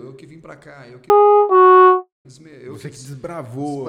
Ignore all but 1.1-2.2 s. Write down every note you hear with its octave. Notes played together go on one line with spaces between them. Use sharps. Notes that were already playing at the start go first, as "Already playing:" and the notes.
Already playing: G#4
F#4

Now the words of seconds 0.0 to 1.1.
eu que vim para cá, eu que